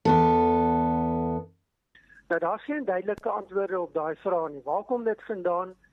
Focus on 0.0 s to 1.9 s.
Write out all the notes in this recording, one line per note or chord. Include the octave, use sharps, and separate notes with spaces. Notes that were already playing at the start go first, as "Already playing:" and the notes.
E2 B3 A4